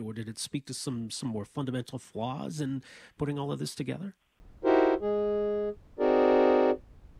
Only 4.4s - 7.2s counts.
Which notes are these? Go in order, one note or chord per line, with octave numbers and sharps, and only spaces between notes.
D#4 E4 F#4 G4 A#4 C5
G#3 G#4
C4 D#4 F#4 G#4 A#4 D5